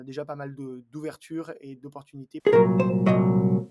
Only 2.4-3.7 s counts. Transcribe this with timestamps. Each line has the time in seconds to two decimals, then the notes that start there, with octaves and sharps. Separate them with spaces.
2.47 G#4
2.52 C2 A#2 F#3 A#4
2.80 C5
3.06 C2 A#2 F#3 D#5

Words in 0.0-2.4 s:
a déjà pas mal d'ouverture et d'opportunités